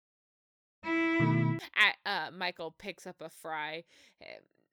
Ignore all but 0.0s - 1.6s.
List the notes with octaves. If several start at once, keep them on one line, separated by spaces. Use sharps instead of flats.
E4
B2 D#3 A3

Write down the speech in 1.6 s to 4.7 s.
At, uh, Michael picks up a fry um,